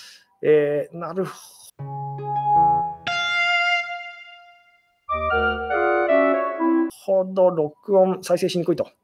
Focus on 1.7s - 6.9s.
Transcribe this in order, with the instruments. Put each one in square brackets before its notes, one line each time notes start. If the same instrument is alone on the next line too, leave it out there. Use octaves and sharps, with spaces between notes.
[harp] C#3
G#4
G#5
E2
[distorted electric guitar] F5
[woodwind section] D#2 D#5 D6
D2 A#4 F#5 F6
F4 G#4 D5 F5 F#5
C#4 F#4 D5 E5
C#5
C4 E4